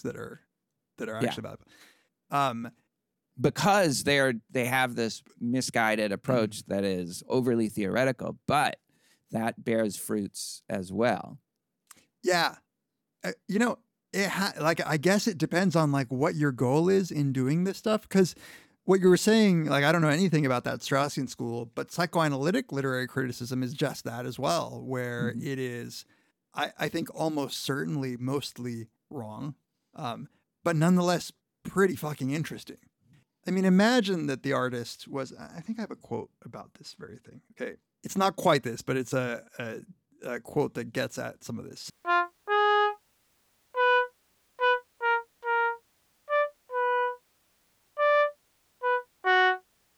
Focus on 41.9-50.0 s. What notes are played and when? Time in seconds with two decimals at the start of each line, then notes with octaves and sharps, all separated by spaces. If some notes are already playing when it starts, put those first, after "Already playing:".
42.07 F4
42.49 G#4
43.76 B4
44.60 B4
45.02 A#4
45.45 A#4
46.30 D5
46.72 B4
47.99 D5
48.83 B4
49.25 F#4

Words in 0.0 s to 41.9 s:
that are that are Yeah. actually valuable. Um, because they're they have this misguided approach that is overly theoretical, but that bears fruits as well. Yeah. Uh, you know, it ha- like I guess it depends on like what your goal is in doing this stuff cuz what you were saying like I don't know anything about that Straussian school, but psychoanalytic literary criticism is just that as well where it is I I think almost certainly mostly wrong. Um but nonetheless pretty fucking interesting. I mean, imagine that the artist was. I think I have a quote about this very thing. Okay. It's not quite this, but it's a, a, a quote that gets at some of this.